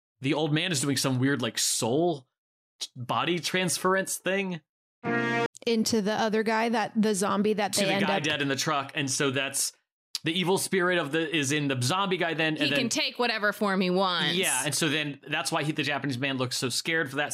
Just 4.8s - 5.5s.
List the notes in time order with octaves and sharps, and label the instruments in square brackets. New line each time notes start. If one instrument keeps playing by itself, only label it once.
[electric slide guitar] C3 F3 A3 D4 F4 [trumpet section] A#3